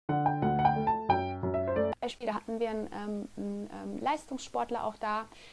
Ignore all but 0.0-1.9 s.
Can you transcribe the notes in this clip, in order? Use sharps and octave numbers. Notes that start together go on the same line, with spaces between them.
D3 F#5
G5
D2 F#5
F#5
G5
A3
A5
F#2 G5
F#2
E5
C5
A3 D5